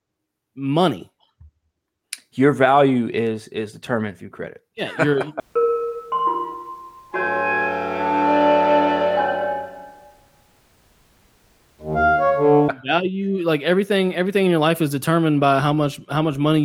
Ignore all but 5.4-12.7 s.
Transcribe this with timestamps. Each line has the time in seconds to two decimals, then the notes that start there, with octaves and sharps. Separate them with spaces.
5.55 A#4
6.12 C6
6.27 F4
7.14 G2 F#3 A3 F#4 C#5 G#5
7.99 D4
8.26 D5
9.17 C#4 C#5 G#5
11.81 D#2
11.95 F5
12.19 C#5
12.36 D3